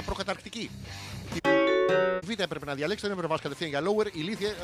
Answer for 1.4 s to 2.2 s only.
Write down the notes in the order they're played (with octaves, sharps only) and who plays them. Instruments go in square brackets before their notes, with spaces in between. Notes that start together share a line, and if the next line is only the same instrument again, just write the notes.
[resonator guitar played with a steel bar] C#4 [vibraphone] E4 G4
[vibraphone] F#4 A4
[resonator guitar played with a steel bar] F#3 [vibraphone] G4 B4